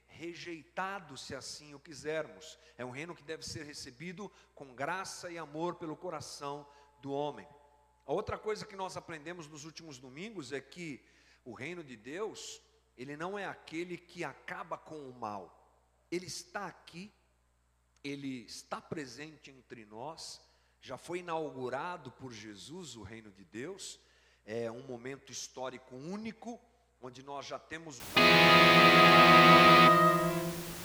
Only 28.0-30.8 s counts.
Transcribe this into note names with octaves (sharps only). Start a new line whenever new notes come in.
E3 F3 B3 E4 G#4 D#5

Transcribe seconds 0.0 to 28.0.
rejeitado, se assim o quisermos. É um reino que deve ser recebido com graça e amor pelo coração do homem. A outra coisa que nós aprendemos nos últimos domingos é que o reino de Deus, ele não é aquele que acaba com o mal. Ele está aqui, ele está presente entre nós, já foi inaugurado por Jesus o reino de Deus, é um momento histórico único onde nós já temos